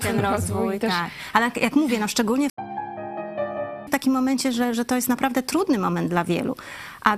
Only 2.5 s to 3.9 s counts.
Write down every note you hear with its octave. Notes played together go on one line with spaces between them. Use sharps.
C#2 G5
C#2 G#5
C#2 D#5
E3 D#5
C#2 D5
C#2 D5